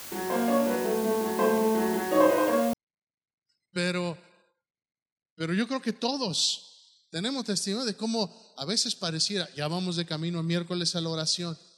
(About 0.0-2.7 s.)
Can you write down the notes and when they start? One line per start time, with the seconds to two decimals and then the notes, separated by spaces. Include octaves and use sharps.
0.12 F#3
0.30 A#3 C5
0.48 D4 C#5
0.66 F#3 B4
0.84 A3
1.03 A3
1.21 F#3
1.39 A3 C5
1.57 A3
1.75 F#3
1.93 F#3
2.11 D#4 C#5
2.20 C5
2.29 D#4 B4
2.38 C5
2.47 A#3 C#5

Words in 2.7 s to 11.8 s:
pero, pero yo creo que todos tenemos testimonio de cómo a veces pareciera, ya vamos de camino a miércoles a la oración